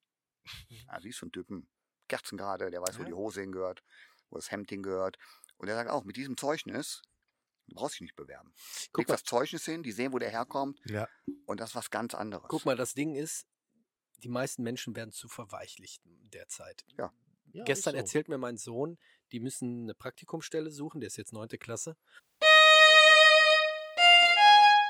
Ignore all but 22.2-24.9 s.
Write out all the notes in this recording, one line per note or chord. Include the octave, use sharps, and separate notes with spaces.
D#5
F5
G#5